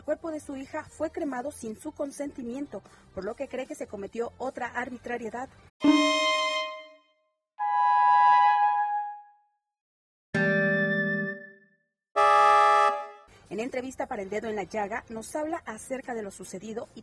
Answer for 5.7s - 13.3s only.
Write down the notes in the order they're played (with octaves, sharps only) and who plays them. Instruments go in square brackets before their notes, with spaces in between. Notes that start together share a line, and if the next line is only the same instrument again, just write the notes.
[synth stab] D4 D#4 [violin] D#5 C6
[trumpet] G#5 [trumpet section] B5
[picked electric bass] E3 G#3 A#3 [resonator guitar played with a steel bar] G3 [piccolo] A6
[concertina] G#4 D5 E5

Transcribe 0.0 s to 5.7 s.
cuerpo de su hija fue cremado sin su consentimiento, por lo que cree que se cometió otra arbitrariedad.